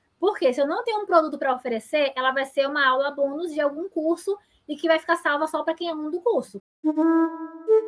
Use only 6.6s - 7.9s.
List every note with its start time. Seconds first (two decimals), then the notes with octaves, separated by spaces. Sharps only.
6.84 D#4
6.96 D#4
7.02 E4
7.68 A4